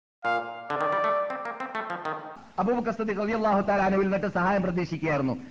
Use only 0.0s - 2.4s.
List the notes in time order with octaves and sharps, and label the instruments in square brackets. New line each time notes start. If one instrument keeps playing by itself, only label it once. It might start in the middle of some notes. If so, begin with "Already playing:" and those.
[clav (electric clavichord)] A#2 [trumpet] F5
[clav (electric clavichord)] D3 [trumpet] D5
[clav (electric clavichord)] D#3
G3
A3
C4
A#3
C4
A3
F3
D#3